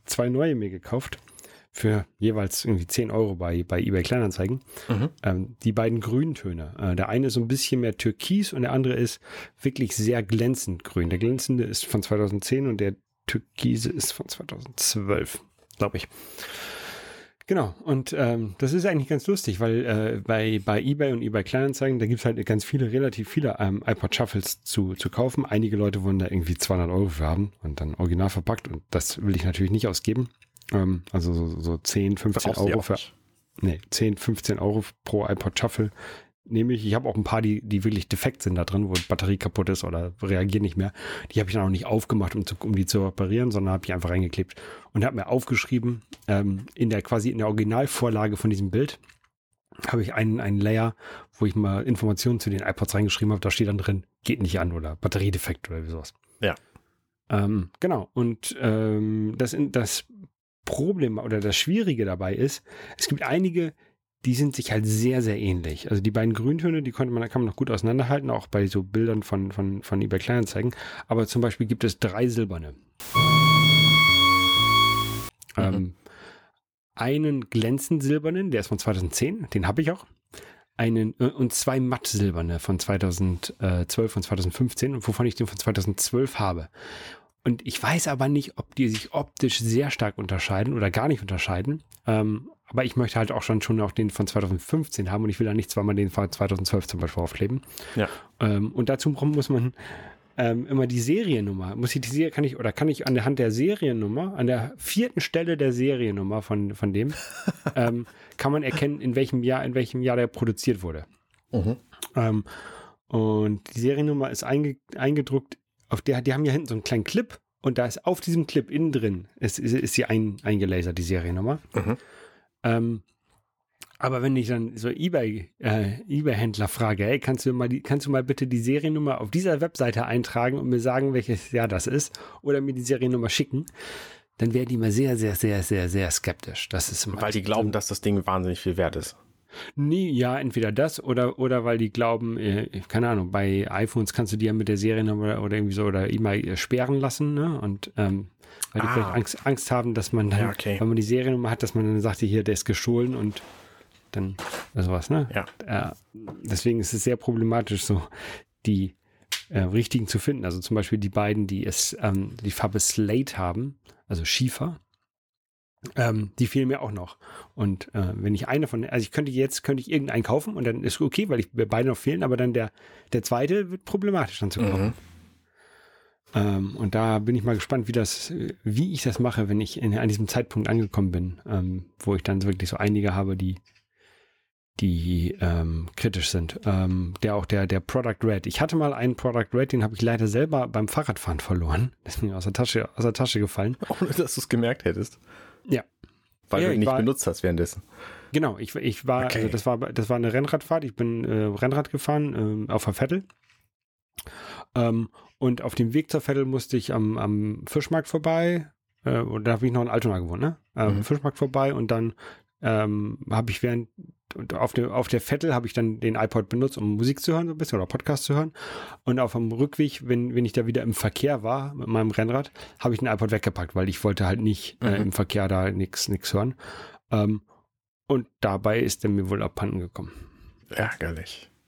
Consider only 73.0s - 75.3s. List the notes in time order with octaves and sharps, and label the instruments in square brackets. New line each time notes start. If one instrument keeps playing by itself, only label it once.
[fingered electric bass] A1 B2 D#3 [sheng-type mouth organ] C#6
[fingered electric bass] F#2
A1